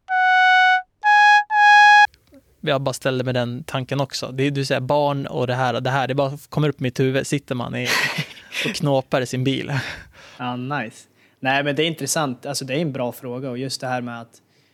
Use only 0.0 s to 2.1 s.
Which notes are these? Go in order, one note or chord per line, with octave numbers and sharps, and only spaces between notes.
F#5
G#5
G#5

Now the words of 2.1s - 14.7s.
jag bara ställde med den tanken också. Det är, du säger barn och det här, det här, det bara kommer upp i mitt huvud. Sitter man i, och knåpar i sin bil. Ja, nice. Nej, men det är intressant. Alltså, det är en bra fråga och just det här med att